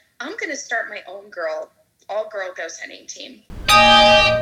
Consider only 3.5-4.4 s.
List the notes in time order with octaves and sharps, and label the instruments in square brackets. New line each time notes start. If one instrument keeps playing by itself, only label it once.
[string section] A#2 D#5 G6 [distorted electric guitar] G4 [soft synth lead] G#5 [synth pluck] D#6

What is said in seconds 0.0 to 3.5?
I'm going to start my own girl all girl ghost hunting team.